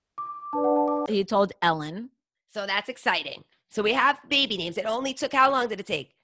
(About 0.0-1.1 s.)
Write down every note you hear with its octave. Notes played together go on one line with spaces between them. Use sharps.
D6
D4 B4 D5 A5
F#5
A5
D6